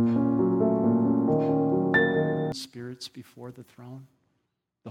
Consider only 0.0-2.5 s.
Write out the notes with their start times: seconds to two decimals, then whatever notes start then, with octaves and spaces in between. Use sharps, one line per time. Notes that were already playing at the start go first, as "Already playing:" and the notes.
Already playing: A#2
0.16 C#4
0.39 F#3
0.60 A3
0.84 A#2
1.05 C#4
1.28 D#3
1.49 C#4
1.72 F#3
1.94 A#3 A6
2.16 D#3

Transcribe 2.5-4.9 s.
spirits before the throne, the